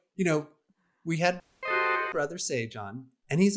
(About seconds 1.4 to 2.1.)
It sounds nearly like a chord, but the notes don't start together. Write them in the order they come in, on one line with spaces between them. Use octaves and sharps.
C5 D#5 A4 F#4 G4